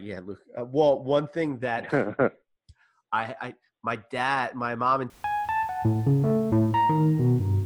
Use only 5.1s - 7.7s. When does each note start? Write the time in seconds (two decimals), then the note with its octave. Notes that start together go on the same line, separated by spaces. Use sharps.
5.24 G#5
5.49 A5
5.69 F#5
5.85 A2
6.07 C#3
6.24 A3
6.52 A2
6.74 A#5
6.89 D#3
7.19 B2
7.39 G2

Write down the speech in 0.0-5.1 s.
yeah, Luke. Uh, well, one thing that I, I my dad, my mom and